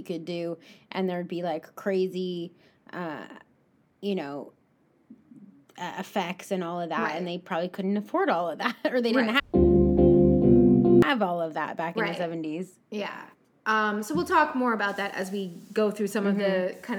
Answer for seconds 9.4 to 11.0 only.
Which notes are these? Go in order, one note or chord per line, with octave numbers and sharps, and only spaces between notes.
D2 D3 G3 C4 F4
D2 D3 G3 C4 F4
C3 G3 B3 F4
C3 G3 B3 F4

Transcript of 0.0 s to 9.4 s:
could do, and there'd be like crazy, uh, you know, uh, effects and all of that, Right. and they probably couldn't afford all of that, or they didn't Right.